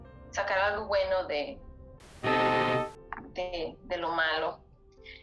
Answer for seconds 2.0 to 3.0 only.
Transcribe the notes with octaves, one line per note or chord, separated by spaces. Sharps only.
B2 C4 D#4 G4 A4 D#5